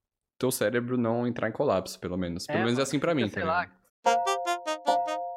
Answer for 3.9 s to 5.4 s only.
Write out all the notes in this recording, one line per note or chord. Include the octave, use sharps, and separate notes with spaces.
A#3 C5 F5 A#5
G4
F4
D#4
D4 C5 F5 A#5
D#4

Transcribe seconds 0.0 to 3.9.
teu cérebro não entrar em colapso, pelo menos. Pelo É, menos é assim pra mim, fica, tá sei lá, ligado?